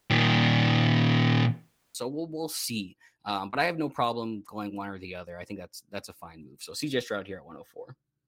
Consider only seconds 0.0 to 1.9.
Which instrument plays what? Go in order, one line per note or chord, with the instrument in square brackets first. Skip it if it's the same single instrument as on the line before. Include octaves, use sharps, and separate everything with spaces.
[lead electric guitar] A#2 D#3